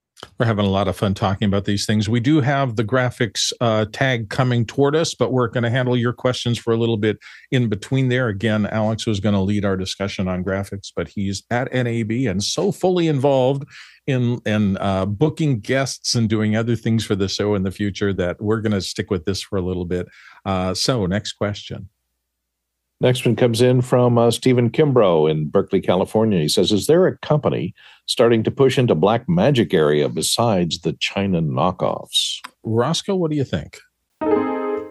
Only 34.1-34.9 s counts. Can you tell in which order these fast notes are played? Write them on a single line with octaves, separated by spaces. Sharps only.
D#4 A4 G#4 C4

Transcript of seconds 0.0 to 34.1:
We're having a lot of fun talking about these things. We do have the graphics uh, tag coming toward us, but we're going to handle your questions for a little bit in between there. Again, Alex was going to lead our discussion on graphics, but he's at NAB and so fully involved in in uh, booking guests and doing other things for the show in the future that we're going to stick with this for a little bit. Uh, so, next question. Next one comes in from uh, Stephen Kimbrough in Berkeley, California. He says, "Is there a company starting to push into Blackmagic area besides the China knockoffs?" Roscoe, what do you think?